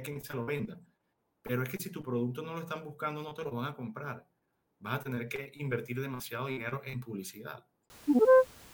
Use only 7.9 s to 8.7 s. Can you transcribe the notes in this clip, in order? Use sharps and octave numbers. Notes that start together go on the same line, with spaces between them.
D4
B3
A4
C5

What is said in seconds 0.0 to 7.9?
a quien se lo venda. Pero es que si tu producto no lo están buscando, no te lo van a comprar vas a tener que invertir demasiado dinero en publicidad,